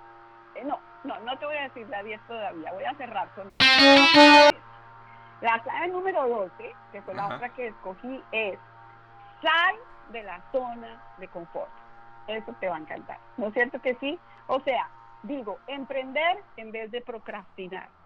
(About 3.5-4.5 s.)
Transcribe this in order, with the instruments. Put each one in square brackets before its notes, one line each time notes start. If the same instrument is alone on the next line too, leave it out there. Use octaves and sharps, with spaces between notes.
[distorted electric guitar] C4
[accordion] C#4 [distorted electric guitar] D#4
[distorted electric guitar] E4
[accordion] D4 [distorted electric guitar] D#4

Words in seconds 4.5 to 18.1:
esto. La clave número 12, que fue la otra que escogí, es sal de la zona de confort. Eso te va a encantar. ¿No es cierto que sí? O sea, digo, emprender en vez de procrastinar.